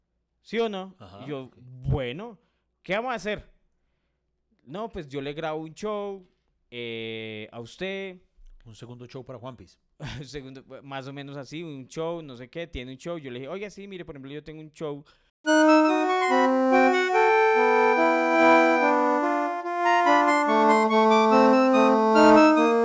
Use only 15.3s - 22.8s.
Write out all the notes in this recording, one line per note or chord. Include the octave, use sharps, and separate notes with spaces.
D#4 F#6
E6
E6
F#4 D#6
C#6
C6
C4 B5
F#4 G5
F#5
A4 G5
B3
E4
B3
D4
F4
F4
A#5
D4 B5
C6
A3 C#6
C6
A3 C#6
D6
C4 E6
E6
A3 D#6
D#4 F6
E6
A#3 D#6